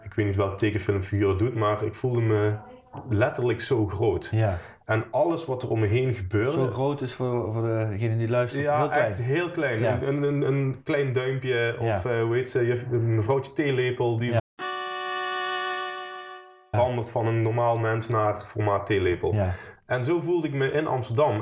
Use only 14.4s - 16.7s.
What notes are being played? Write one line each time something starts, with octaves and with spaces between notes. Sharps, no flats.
F#4 D5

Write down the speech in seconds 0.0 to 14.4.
Ik weet niet welk tekenfilmfiguur het doet, maar ik voelde me letterlijk zo groot. ja. En alles wat er om me heen gebeurde... Zo groot is voor, voor degene die luistert. Ja, heel klein. echt heel klein. Ja. Een, een, een klein duimpje of Ja. eh, hoe heet ze, je- een mevrouwtje theelepel die Ja.